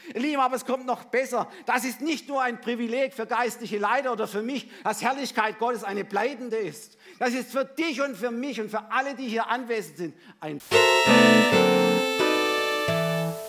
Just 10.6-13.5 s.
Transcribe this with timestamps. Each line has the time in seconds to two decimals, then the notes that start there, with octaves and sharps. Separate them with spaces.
10.71 F#4 A4 A#4 C5 E5 A#5
11.06 C3 A3 B3 D#4 D5
11.52 D3 F#3 A#3 C4 A4
12.19 D#4 F#4 B4 D5
12.88 E3